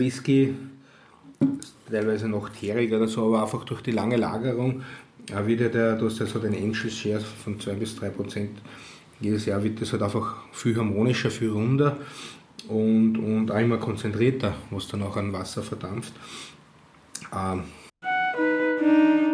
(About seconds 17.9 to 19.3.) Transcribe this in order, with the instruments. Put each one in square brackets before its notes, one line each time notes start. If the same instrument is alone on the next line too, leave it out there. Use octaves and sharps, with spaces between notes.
[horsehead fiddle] F#5
D#4 B4
D4 D#4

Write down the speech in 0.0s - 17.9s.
Whisky teilweise noch teerig oder so, aber einfach durch die lange Lagerung wieder der, du hast ja so den Angel Share von 2 bis 3 Prozent. Jedes Jahr wird das halt einfach viel harmonischer, viel runder und, und immer konzentrierter, was dann auch an Wasser verdampft. Ähm,